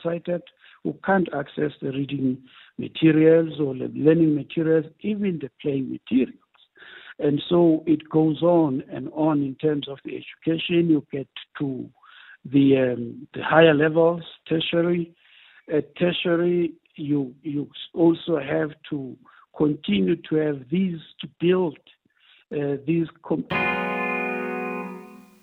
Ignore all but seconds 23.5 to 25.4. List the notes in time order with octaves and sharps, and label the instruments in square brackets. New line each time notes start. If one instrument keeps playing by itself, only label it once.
[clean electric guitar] F#3 G#3 B3 F4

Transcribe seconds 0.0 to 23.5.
sighted, who can't access the reading materials or the learning materials, even the playing materials. And so it goes on and on in terms of the education. You get to the um, the higher levels, tertiary. At tertiary, you you also have to continue to have these to build uh, these com-